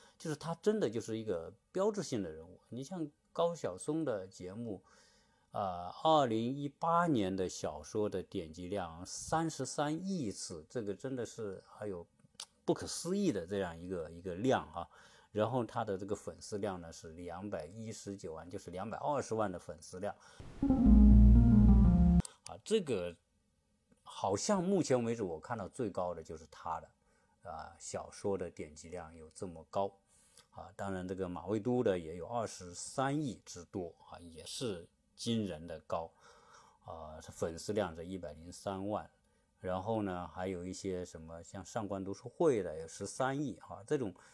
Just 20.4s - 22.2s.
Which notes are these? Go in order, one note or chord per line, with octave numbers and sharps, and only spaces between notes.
C#4
C4
A#3
A#1 G#3
A#2
A#2 A#3
G#3
A#1
G3
C#2 F3